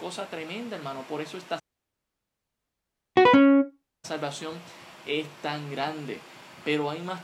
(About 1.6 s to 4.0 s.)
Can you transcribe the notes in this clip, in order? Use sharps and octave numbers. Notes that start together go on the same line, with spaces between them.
F#4
B4
C#4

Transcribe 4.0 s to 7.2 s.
salvación es tan grande. Pero hay más